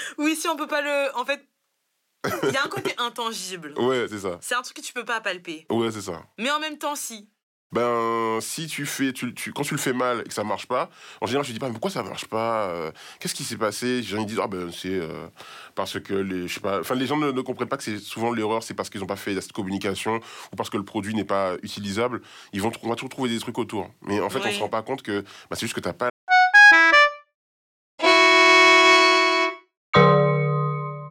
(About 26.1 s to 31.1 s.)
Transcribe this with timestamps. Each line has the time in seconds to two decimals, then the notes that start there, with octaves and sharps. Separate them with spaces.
26.30 F#5
26.54 G#5
26.72 E4
26.92 D5
28.01 E4 F#4
29.93 D3 G#4 D5 C6 D#6 C#7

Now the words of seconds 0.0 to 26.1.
Oui, si on peut pas le, en fait, Il y a un côté intangible. Ouais, c'est ça. C'est un truc que tu peux pas palper. Ouais, c'est ça. Mais en même temps, si. Ben, si tu fais, tu, tu, quand tu le fais mal et que ça marche pas, en général, je dis pas, mais pourquoi ça marche pas euh, Qu'est-ce qui s'est passé? Les gens ils disent, ah ben, c'est euh, parce que les, je sais pas, enfin, les gens ne, ne comprennent pas que c'est souvent l'erreur, c'est parce qu'ils ont pas fait cette communication ou parce que le produit n'est pas utilisable. Ils vont, on va toujours trouver des trucs autour. Mais en fait, on se rend pas compte que, bah, c'est juste que t'as pas